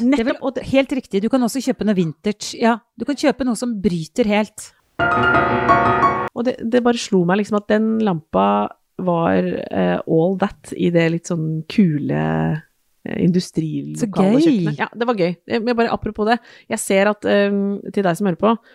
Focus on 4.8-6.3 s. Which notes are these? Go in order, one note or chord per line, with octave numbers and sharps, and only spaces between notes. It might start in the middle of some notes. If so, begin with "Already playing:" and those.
C#2 F6
D#6
B2
F6
C#2 D#6
B2
C#2 C#6
B2 D#6
C#2 C#6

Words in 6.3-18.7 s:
Og det, det bare slo meg liksom at den lampa var uh, all that i det litt sånn kule eh, industrilokale Så gøy. kjøkkenet. Ja, det var gøy. Eh, Men bare apropos det, jeg ser at um, til deg som hører på,